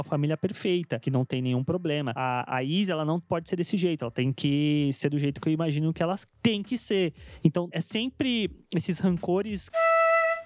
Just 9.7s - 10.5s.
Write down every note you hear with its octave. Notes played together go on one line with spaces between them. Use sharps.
E5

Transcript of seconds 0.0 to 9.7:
uma família perfeita, que não tem nenhum problema. A, a Izzy, ela não pode ser desse jeito, ela tem que ser do jeito que eu imagino que elas têm que ser. Então é sempre esses rancores